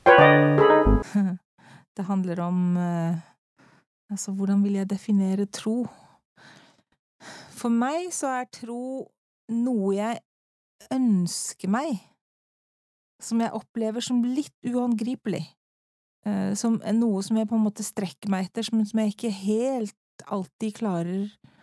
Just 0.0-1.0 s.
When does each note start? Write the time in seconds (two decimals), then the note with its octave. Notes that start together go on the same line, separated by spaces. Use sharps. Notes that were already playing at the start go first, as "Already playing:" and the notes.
0.06 F4 B4 C#5 G5
0.18 D3 D5 D#5
0.58 G#4 A4 B5
0.70 D#4
0.85 G#1